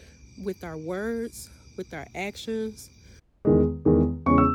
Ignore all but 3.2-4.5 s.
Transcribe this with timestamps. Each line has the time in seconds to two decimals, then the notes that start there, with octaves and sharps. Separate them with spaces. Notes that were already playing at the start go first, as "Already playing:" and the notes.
3.45 E2 D#3 G#3
3.85 E2 D#3 G#3
4.26 E2 C#3 G#3 C#4 C#6
4.38 E6